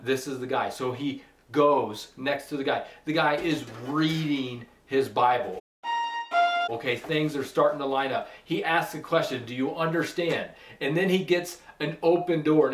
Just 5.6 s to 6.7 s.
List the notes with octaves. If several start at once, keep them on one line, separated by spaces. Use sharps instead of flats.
A#5
F5